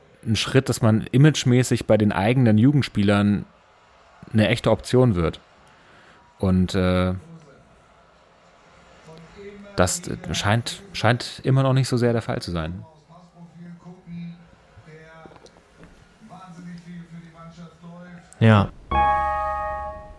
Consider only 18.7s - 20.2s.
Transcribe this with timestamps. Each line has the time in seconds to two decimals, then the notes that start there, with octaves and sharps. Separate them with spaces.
18.91 C#2 D#5 G#5 C#6